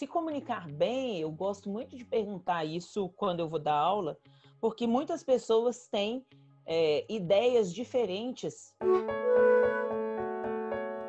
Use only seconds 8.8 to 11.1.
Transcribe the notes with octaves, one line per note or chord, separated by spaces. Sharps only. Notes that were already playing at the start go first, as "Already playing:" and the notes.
A3 F#4
C#5
B4
A3
C#5
A3
F#4
A3
C#5